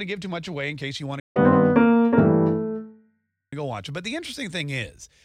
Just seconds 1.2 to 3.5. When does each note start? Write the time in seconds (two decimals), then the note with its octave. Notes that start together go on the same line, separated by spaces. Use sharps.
1.36 G2 D#3 G3 B3
1.45 C4
1.53 B3
1.76 A#3
2.13 A#3
2.17 G2 E3 G3 A3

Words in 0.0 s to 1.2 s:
give too much away in case you want